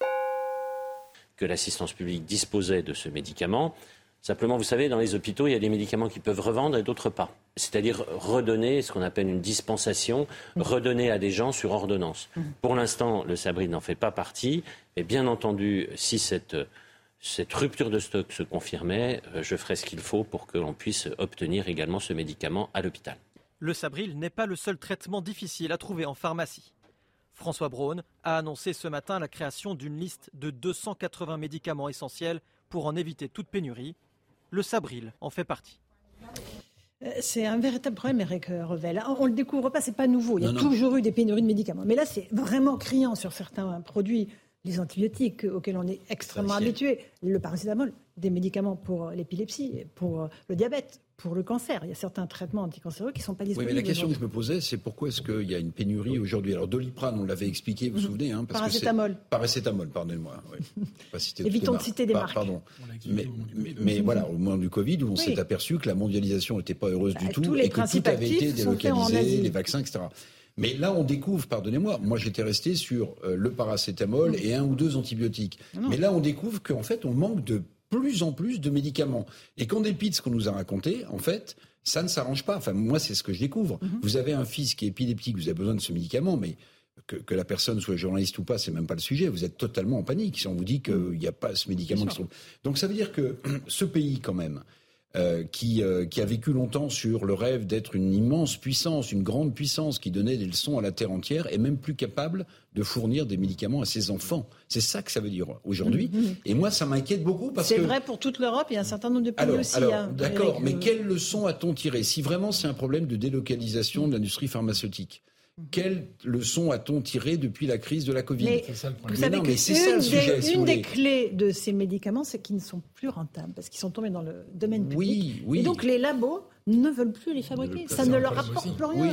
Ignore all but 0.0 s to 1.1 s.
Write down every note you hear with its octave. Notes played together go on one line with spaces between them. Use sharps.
C5 G#5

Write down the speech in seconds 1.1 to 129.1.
que l'assistance publique disposait de ce médicament. Simplement, vous savez, dans les hôpitaux, il y a des médicaments qui peuvent revendre et d'autres pas. C'est-à-dire redonner ce qu'on appelle une dispensation, redonner à des gens sur ordonnance. Mmh. Pour l'instant, le Sabri n'en fait pas partie. Mais bien entendu, si cette, cette rupture de stock se confirmait, euh, je ferai ce qu'il faut pour que l'on puisse obtenir également ce médicament à l'hôpital. Le Sabril n'est pas le seul traitement difficile à trouver en pharmacie. François Braun a annoncé ce matin la création d'une liste de 280 médicaments essentiels pour en éviter toute pénurie. Le Sabril en fait partie. Euh, c'est un véritable problème, Eric Revel. On ne le découvre pas, c'est pas nouveau. Il y a toujours eu des pénuries de médicaments. Mais là, c'est vraiment criant sur certains produits les antibiotiques auxquels on est extrêmement habitué, le paracétamol, des médicaments pour l'épilepsie, pour le diabète, pour le cancer. Il y a certains traitements anticancéreux qui ne sont pas disponibles. Oui, mais la question que je me posais, c'est pourquoi est-ce qu'il y a une pénurie aujourd'hui? Alors, Doliprane, on l'avait expliqué, vous vous mhm. souvenez hein, parce Paracétamol. Paracétamol, pardonnez-moi. Évitons de citer des marques. Pardon. Mais, voilà, au moment du Covid, où on s'est aperçu que la mondialisation n'était pas heureuse du bah, tout et que tout avait été délocalisé, les vaccins, etc. Mais là, on découvre, pardonnez-moi, moi, j'étais resté sur euh, le paracétamol et un ou deux antibiotiques. Mais là, on découvre qu'en fait, on manque de plus en plus de médicaments. Et qu'en dépit de ce qu'on nous a raconté, en fait, ça ne s'arrange pas. Enfin, moi, c'est ce que je découvre. Mhm. Vous avez un fils qui est épileptique, vous avez besoin de ce médicament, mais que, la personne soit journaliste ou pas, c'est même pas le sujet. Vous êtes totalement en panique si on vous dit qu'il mhm. n'y a pas ce médicament qui Donc ça veut dire que ce pays, quand même, euh, qui, euh, qui a vécu longtemps sur le rêve d'être une immense puissance, une grande puissance qui donnait des leçons à la terre entière, est même plus capable de fournir des médicaments à ses enfants. C'est ça que ça veut dire aujourd'hui. Mm-hmm. Et moi, ça m'inquiète beaucoup parce que c'est vrai pour toute l'Europe. Il y a un certain nombre de pays aussi. Alors, hein, d'accord, mais quelle leçon a-t-on tiré Si vraiment c'est un problème de délocalisation de l'industrie pharmaceutique, quelle leçon a-t-on tiré depuis la crise de la Covid mais, Vous savez que c'est ça le sujet. une des clés de ces médicaments, c'est qu'ils ne sont plus rentables parce qu'ils sont tombés dans le domaine public. Oui, oui. Et donc les labos ne veulent plus les fabriquer. Ça ne leur apporte plus rien.